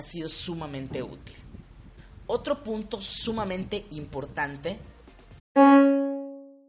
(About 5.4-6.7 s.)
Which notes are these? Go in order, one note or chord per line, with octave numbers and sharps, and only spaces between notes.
C#4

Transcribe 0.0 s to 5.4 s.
sido sumamente útil. Otro punto sumamente importante,